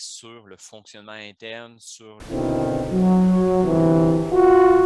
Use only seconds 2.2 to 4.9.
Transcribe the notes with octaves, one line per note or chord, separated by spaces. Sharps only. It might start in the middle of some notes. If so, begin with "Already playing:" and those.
B2 D3 D#3 C4 E4
F#3
G1 C3 E3
F4 F#4